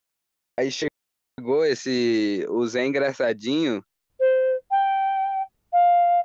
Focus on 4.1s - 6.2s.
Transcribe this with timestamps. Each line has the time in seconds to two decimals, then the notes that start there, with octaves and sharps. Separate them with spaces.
4.20 C5
4.71 G5
5.72 F5